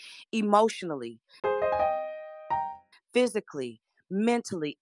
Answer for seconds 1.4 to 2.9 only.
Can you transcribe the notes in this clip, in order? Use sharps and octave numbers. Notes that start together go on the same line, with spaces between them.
G#4 C5
C5 D#5
G#5
D#5 G5
G5 A#5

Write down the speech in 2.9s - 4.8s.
physically, mentally.